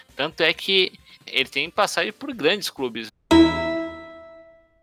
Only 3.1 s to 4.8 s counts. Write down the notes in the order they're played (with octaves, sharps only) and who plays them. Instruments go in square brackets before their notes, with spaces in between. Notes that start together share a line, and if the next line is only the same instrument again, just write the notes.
[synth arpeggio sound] E2 E4 A#5 [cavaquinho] E5